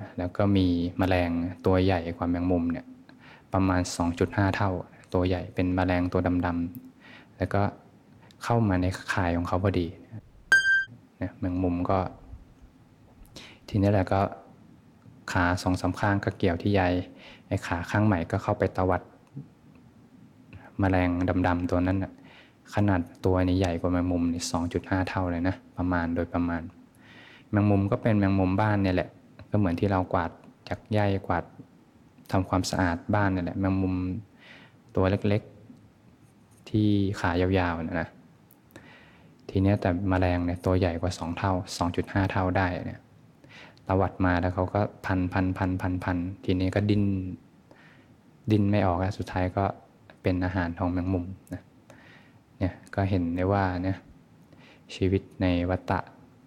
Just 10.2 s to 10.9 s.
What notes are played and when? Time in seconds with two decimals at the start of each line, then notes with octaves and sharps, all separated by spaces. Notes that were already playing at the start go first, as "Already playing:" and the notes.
10.52 G6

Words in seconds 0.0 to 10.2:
แล้วก็มีแมลงตัวใหญ่กว่าแมงมุมเนี่ยประมาณ 2.5 เท่า ตัวใหญ่เป็นแมลงตัวดำๆแล้วก็เข้ามาในข่ายของเขาพอดี